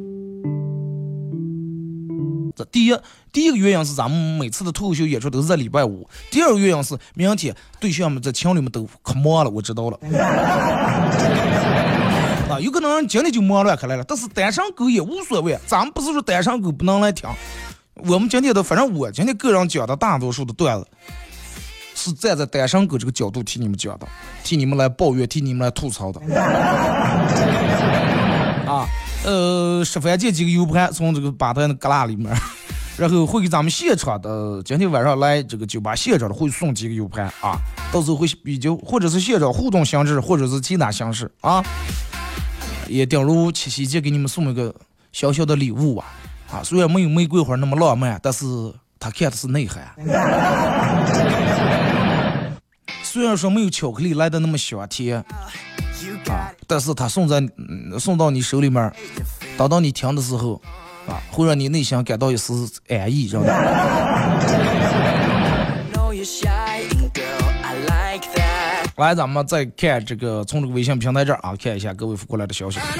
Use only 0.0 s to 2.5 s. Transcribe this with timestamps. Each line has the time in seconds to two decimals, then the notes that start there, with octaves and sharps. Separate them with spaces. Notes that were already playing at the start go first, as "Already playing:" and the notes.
Already playing: G3 G4
0.44 D3 D4
1.32 E3 E4
2.10 E4
2.19 D3 D4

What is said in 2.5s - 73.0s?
这第一第一个原因是咱们每次的脱口秀演出都是在礼拜五，第二个原因是明天对象们在情侣们都可忙了，我知道了。啊，有可能今天就忙乱开来了，但是单身狗也无所谓，咱们不是说单身狗不能来听。我们今天的，反正我今天个人讲的大多数的段子，是站在单身狗这个角度替你们讲的，替你们来抱怨，替你们来吐槽的。啊，呃，十番借几个 U 盘从这个吧台的旮旯里面，然后会给咱们现场的今天晚上来这个酒吧现场的会送几个 U 盘啊，到时候会比较或者是现场互动形式，或者是其他形式啊，也顶如七夕节给你们送一个小小的礼物啊。啊，虽然没有玫瑰花那么浪漫，但是他看的是内涵。虽然说没有巧克力来的那么香甜，啊，但是它送在送到你手里面，等到你听的时候，啊，会让你内心感到一丝安逸，知道吧？来，咱们再看这个，从这个微信平台这儿啊，看一下各位发过来的消息。